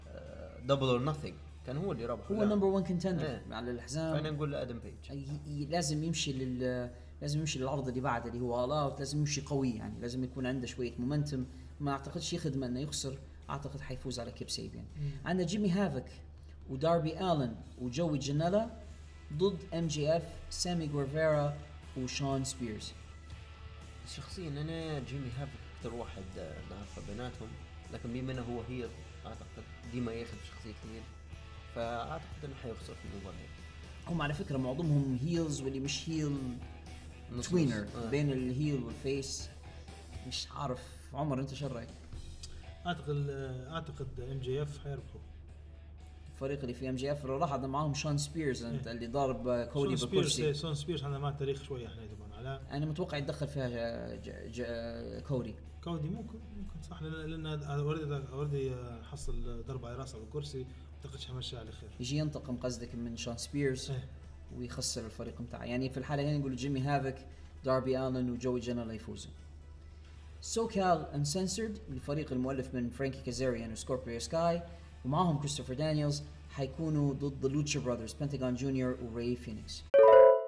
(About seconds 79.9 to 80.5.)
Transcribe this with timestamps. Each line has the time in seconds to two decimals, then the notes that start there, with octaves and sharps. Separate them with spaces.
79.94 C#5
79.99 A4
80.03 B5
80.08 E5
80.13 C5